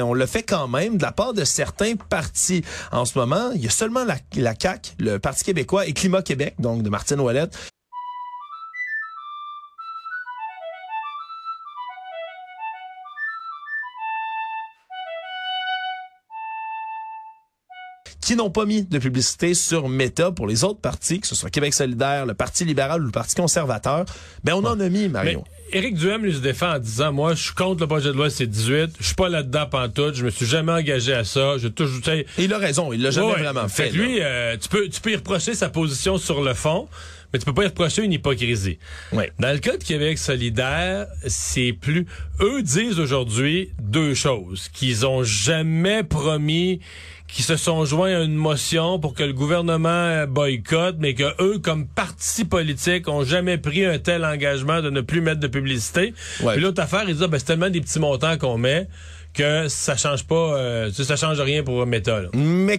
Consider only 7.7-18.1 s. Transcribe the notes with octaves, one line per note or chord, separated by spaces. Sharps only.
B5
B5
B5
B5
D6
E6
B6
A6
E6
D6
E6
E6
F#6
B5
A5
F#5
E5
F#5
A5
D6
E6
D6
B5
F#5
F#5
E5
F#5
F#5
A5
F#5
F#5
D6
A6
E6
E6
D6
A6
B5
A5
F#5
E5
F#5
A5
F#5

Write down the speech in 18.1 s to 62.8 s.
qui n'ont pas mis de publicité sur Meta pour les autres partis, que ce soit Québec solidaire, le Parti libéral ou le Parti conservateur. Ben, on en a mis, Mais Mario. Éric Duhem lui se défend en disant moi je suis contre le projet de loi C18, je suis pas là-dedans pantoute, je me suis jamais engagé à ça, je toujours il a raison, il l'a jamais Ouais, vraiment fait. que lui, euh, tu peux tu peux y reprocher sa position sur le fond, mais tu peux pas y reprocher une hypocrisie. Ouais. Dans le cas de Québec solidaire, c'est plus eux disent aujourd'hui deux choses qu'ils ont jamais promis qui se sont joints à une motion pour que le gouvernement boycotte, mais que eux, comme parti politique, ont jamais pris un tel engagement de ne plus mettre de publicité. Ouais. Puis l'autre affaire, ils disent, ah, ben, c'est tellement des petits montants qu'on met que ça change pas, euh, ça change rien pour Meta. Là. Mais